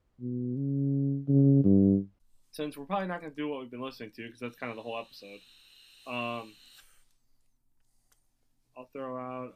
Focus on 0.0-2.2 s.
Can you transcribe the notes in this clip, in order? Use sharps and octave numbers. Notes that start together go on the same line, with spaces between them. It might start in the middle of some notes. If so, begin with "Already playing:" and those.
B2
C#3
C#3
G2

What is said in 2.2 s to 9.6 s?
since we're probably not gonna do what we've been listening to because that's kind of the whole episode. Um, I'll throw out.